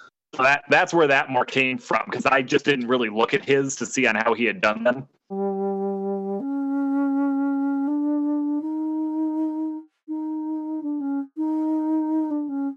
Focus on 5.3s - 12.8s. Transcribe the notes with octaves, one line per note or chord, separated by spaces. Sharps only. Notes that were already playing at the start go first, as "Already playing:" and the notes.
Already playing: G3
C#4
D4
D#4
D#4
D4
C#4
D#4
D4
C#4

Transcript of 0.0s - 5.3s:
So that that's where that mark came from, because I just didn't really look at his to see on how he had done them.